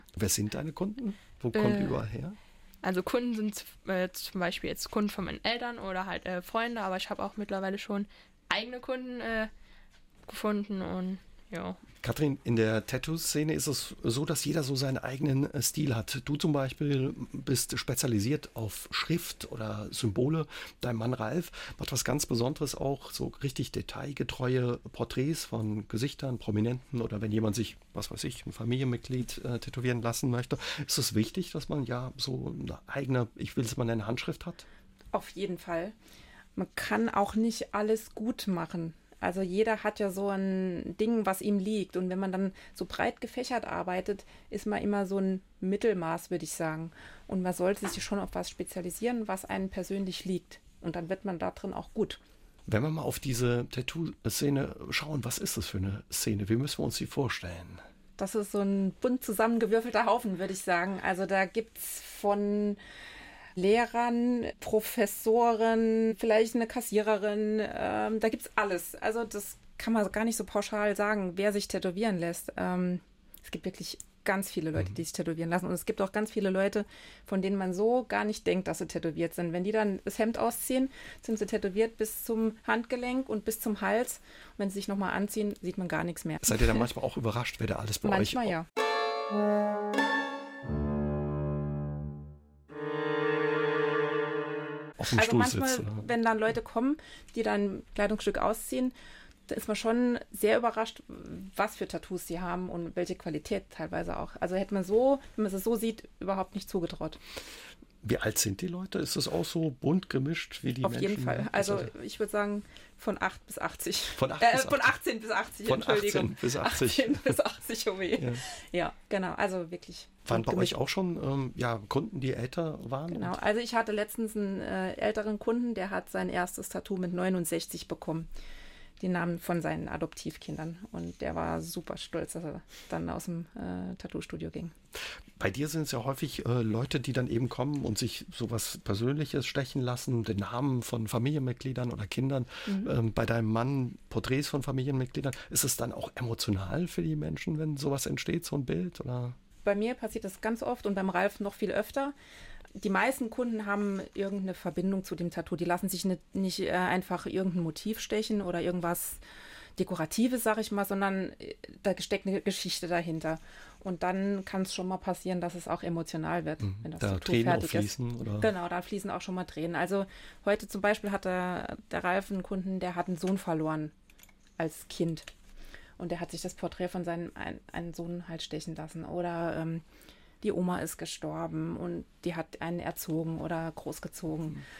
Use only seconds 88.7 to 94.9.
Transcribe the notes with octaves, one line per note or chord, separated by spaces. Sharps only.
A4 C#5 D5 F5
G#3
C#4 C#5 A5
D2
D3 D#3